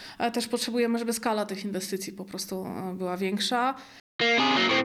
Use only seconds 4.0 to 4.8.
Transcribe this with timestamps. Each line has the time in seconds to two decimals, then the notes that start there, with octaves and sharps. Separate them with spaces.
4.21 A#3
4.38 C3 G#4
4.56 F#3 A#3
4.69 A2 C4